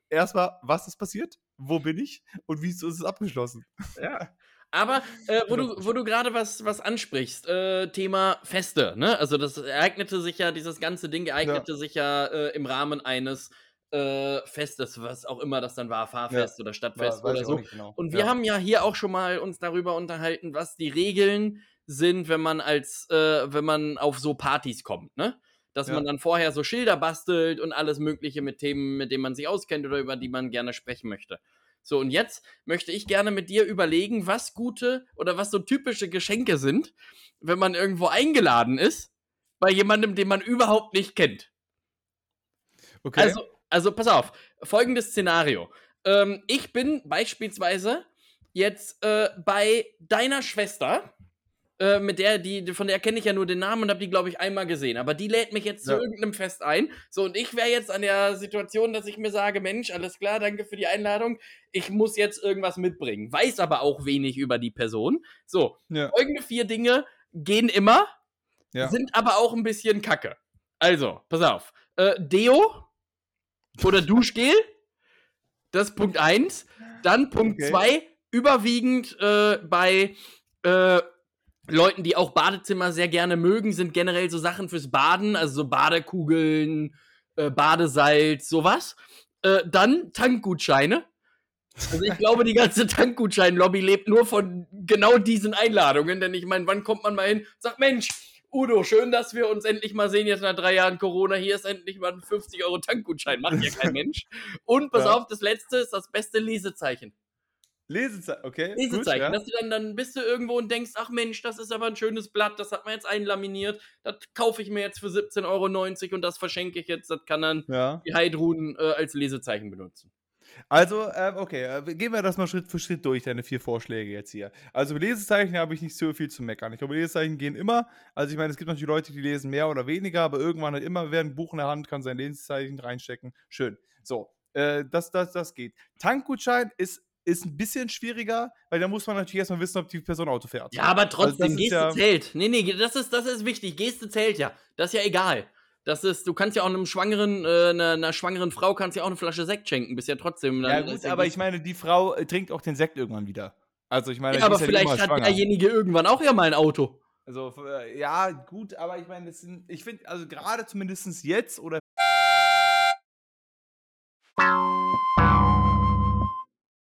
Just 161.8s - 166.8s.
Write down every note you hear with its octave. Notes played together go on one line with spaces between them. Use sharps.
F5 G5
F#3 C#4 A5 C6
C#2 G2 E3 F#5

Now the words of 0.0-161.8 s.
erstmal, was ist passiert? Wo bin ich? Und wieso ist es abgeschlossen? Ja. Aber äh, wo, du, wo du gerade was, was ansprichst, äh, Thema Feste, ne? Also das ereignete sich ja, dieses ganze Ding ereignete ja. sich ja äh, im Rahmen eines äh, Festes, was auch immer das dann war, Fahrfest ja. oder Stadtfest ja, oder so. Genau. Und wir haben ja hier auch schon mal uns darüber unterhalten, was die Regeln sind, wenn man als, äh, wenn man auf so Partys kommt, ne? Dass man dann vorher so Schilder bastelt und alles Mögliche mit Themen, mit denen man sich auskennt oder über die man gerne sprechen möchte. So, und jetzt möchte ich gerne mit dir überlegen, was gute oder was so typische Geschenke sind, wenn man irgendwo eingeladen ist, bei jemandem, den man überhaupt nicht kennt. Okay. Also, also pass auf, folgendes Szenario. Ähm, ich bin beispielsweise jetzt äh, bei deiner Schwester äh, mit der, die, von der kenne ich ja nur den Namen und habe die, glaube ich, einmal gesehen. Aber die lädt mich jetzt ja. zu irgendeinem Fest ein. So, und ich wäre jetzt an der Situation, dass ich mir sage, Mensch, alles klar, danke für die Einladung. Ich muss jetzt irgendwas mitbringen. Weiß aber auch wenig über die Person. So, ja. folgende vier Dinge gehen immer, ja. sind aber auch ein bisschen kacke. Also, pass auf. Äh, Deo oder Duschgel. Das ist Punkt eins. Dann Punkt okay. zwei überwiegend äh, bei äh, Leuten, die auch Badezimmer sehr gerne mögen, sind generell so Sachen fürs Baden, also so Badekugeln, äh, Badesalz, sowas. Äh, dann Tankgutscheine. Also ich glaube, die ganze Tankgutschein-Lobby lebt nur von genau diesen Einladungen, denn ich meine, wann kommt man mal hin? Sagt, Mensch, Udo, schön, dass wir uns endlich mal sehen, jetzt nach drei Jahren Corona. Hier ist endlich mal ein 50 Euro Tankgutschein. Macht ja kein Mensch. Und pass ja. auf, das letzte ist das beste Lesezeichen. Lesezeichen, okay. Lesezeichen, gut, ja. dass du dann, dann bist du irgendwo und denkst, ach Mensch, das ist aber ein schönes Blatt, das hat man jetzt einlaminiert, das kaufe ich mir jetzt für 17,90 Euro und das verschenke ich jetzt, das kann dann ja. die Heidrun äh, als Lesezeichen benutzen. Also, äh, okay, äh, gehen wir das mal Schritt für Schritt durch, deine vier Vorschläge jetzt hier. Also, Lesezeichen habe ich nicht so viel zu meckern. Ich glaube, Lesezeichen gehen immer. Also, ich meine, es gibt natürlich Leute, die lesen mehr oder weniger, aber irgendwann hat immer, wer ein Buch in der Hand kann sein Lesezeichen reinstecken. Schön. So, äh, das, das, das geht. Tankgutschein ist ist ein bisschen schwieriger, weil da muss man natürlich erstmal wissen, ob die Person Auto fährt. Ja, aber Also trotzdem, ist Geste ja- zählt. Nee, nee, das ist, das ist wichtig. Geste zählt ja. Das ist ja egal. Das ist, du kannst ja auch einem schwangeren, äh, einer, einer schwangeren Frau kannst ja auch eine Flasche Sekt schenken. Bist ja trotzdem. Ja, gut, aber ich meine, die Frau äh, trinkt auch den Sekt irgendwann wieder. Also, ich meine, Ja, aber vielleicht hat schwanger. derjenige irgendwann auch ja mal ein Auto. Also, äh, ja, gut, aber ich meine, sind, ich finde, also gerade zumindest jetzt oder